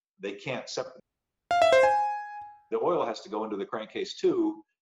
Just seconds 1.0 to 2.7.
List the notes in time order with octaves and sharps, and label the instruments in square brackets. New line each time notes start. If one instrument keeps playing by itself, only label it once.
[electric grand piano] F5
E5
C5
G#5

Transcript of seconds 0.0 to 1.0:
they can't separate.